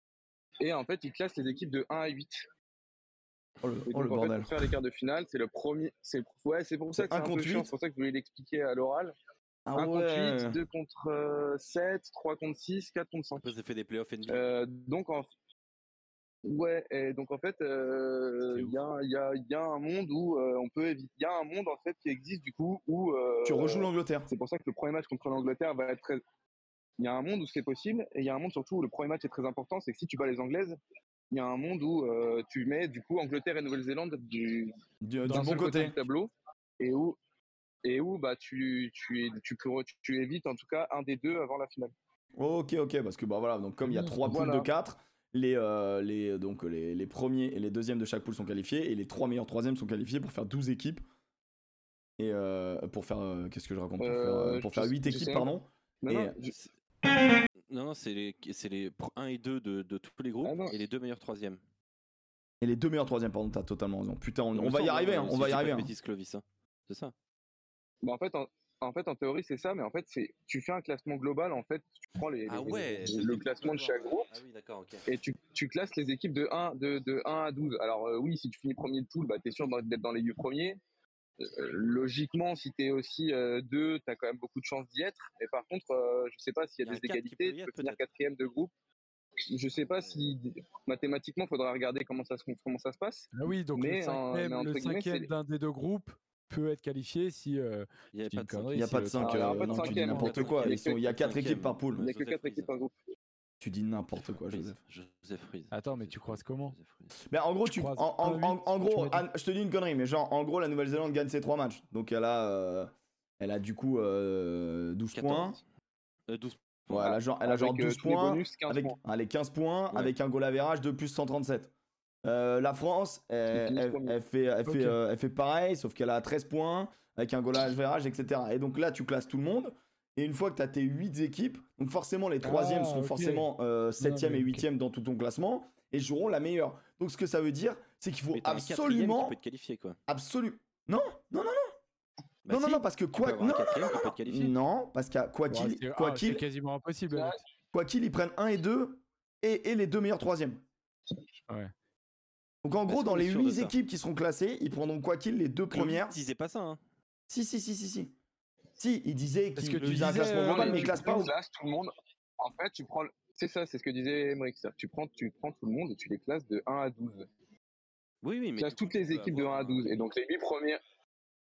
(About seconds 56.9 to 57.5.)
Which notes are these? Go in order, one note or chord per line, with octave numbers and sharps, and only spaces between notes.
C#4
C4
A#3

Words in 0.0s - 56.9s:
Et en fait, ils classent les équipes de 1 à 8. Oh le, Et oh, donc, le en fait, bordel. pour faire les quarts de finale, c'est le premier. C'est ouais, c'est pour ça que c'est un peu contre chiant. C'est pour ça que je voulais l'expliquer à l'oral. Ah 1 contre ouais. 8, 2 contre euh, 7, 3 contre 6, 4 contre 5. Après, ça fait des playoffs NBA. Euh, donc en ouais, et donc en fait, euh, il y, a, il y, a, il y a un monde où euh, on peut éviter. Il y a un monde en fait qui existe du coup où euh, Tu rejoues l'Angleterre. c'est pour ça que le premier match contre l'Angleterre va être très. Il y a un monde où c'est possible, et il y a un monde surtout où le premier match est très important, c'est que si tu bats les Anglaises, il y a un monde où euh, tu mets du coup Angleterre et Nouvelle-Zélande du, Du, du bon côté. du tableau, et où et où bah tu tu tu peux tu évites en tout cas un des deux avant la finale. Ok, ok, parce que bah voilà, donc comme il y a trois poules Voilà. de 4, les, euh, les, donc, les, les premiers et les deuxièmes de chaque poule sont qualifiés, et les trois meilleurs troisièmes sont qualifiés pour faire 12 équipes. Et euh, pour faire. euh, Qu'est-ce que je raconte? Pour Euh, faire, euh, pour je faire sais- 8 je équipes, pardon. Non, Et, non, euh, je- C'est-